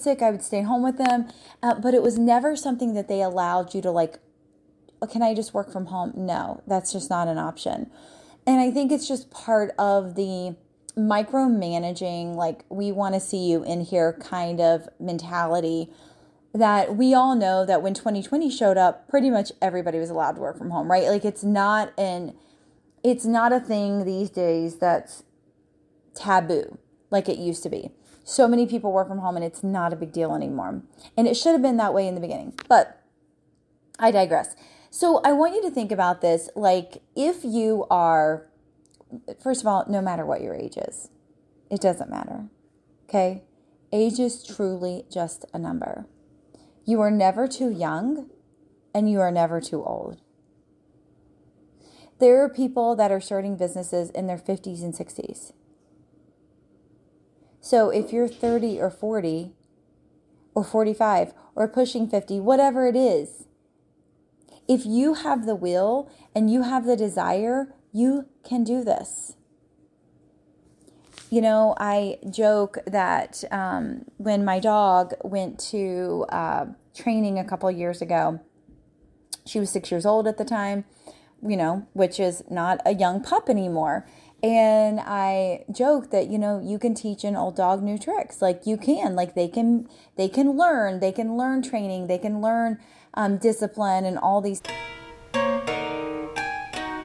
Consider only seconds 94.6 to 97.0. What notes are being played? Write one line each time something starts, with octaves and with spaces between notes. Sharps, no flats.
E4 A#4
A#3 C5 C#5
D3 D#3 D#4 A#4
G5 G#5
D#4 F#4